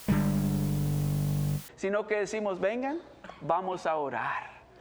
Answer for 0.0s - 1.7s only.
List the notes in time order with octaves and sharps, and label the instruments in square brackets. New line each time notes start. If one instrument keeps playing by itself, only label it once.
[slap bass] G1 D3 G3 G#3